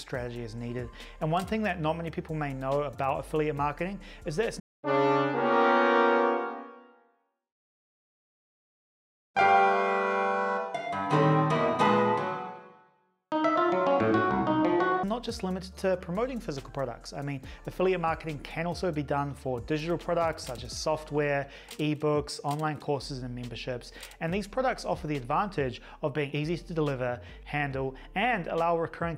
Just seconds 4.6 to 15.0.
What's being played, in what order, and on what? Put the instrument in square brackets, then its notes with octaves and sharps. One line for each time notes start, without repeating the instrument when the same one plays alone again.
[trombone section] C#3 D4
A#3 B3 C#4 F4 G4 A#4
[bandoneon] G3 A3 B4 [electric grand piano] G4 F5 G5
[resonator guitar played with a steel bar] F5
G2
A#2 D#3 G3 C4 A4 C#5
F2 B2 A#3 E4
E2 A#2 G#3 B3 B4 A5
F#3
[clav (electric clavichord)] D#4
E5
F4
F#3
C#4
A2
F#4
C2
D#4
F3
F#4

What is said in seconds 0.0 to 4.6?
strategy as needed. And one thing that not many people may know about affiliate marketing is that it's